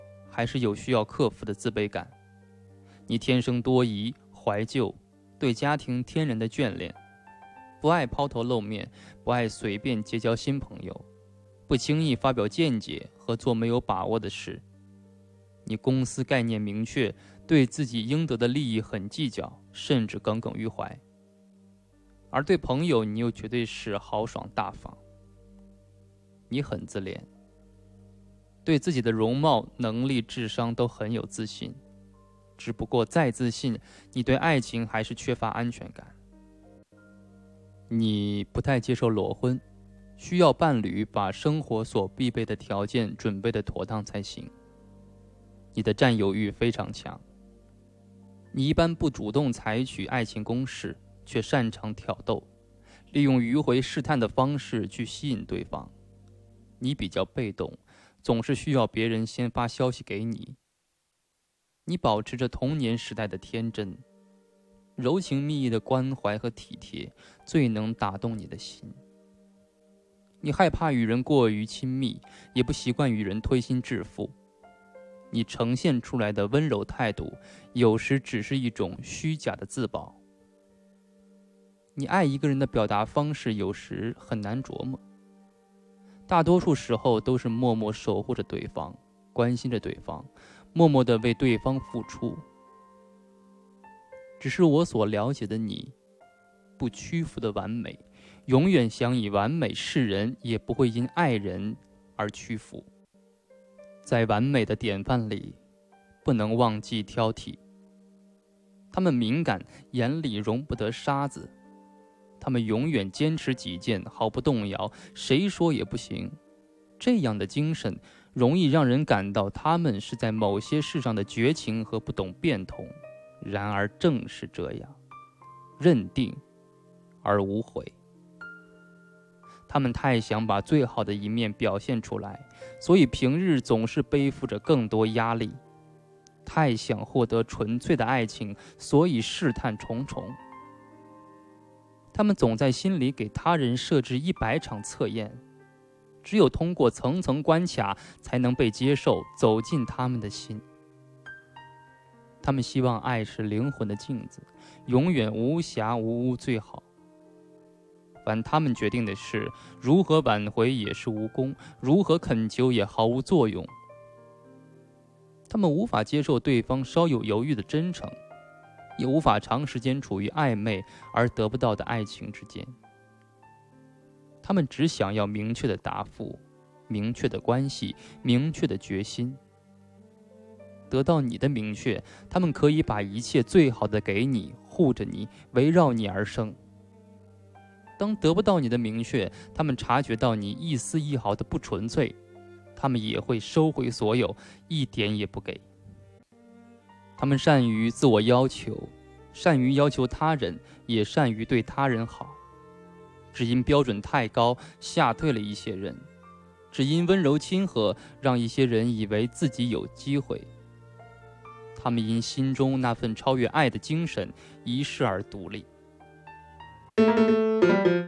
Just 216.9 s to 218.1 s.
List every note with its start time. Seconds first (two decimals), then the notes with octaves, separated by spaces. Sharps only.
216.98 A3
217.08 A#3
217.17 A3
217.28 A3
217.62 F3
217.69 G3
217.85 F3